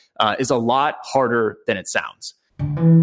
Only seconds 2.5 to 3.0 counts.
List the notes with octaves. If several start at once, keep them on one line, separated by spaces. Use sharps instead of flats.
D3
E3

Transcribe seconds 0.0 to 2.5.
uh, is a lot harder than it sounds.